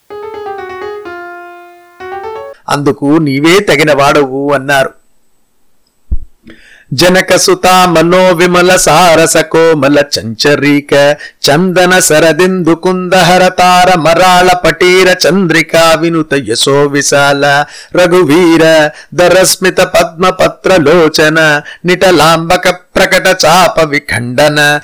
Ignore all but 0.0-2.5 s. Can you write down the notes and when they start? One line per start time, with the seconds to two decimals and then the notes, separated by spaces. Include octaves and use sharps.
0.10 G#4
0.23 A4
0.34 G#4
0.46 G4
0.58 F#4
0.69 F#4
0.81 G#4
1.05 F4
2.00 F#4
2.12 G4
2.23 A4
2.36 C#5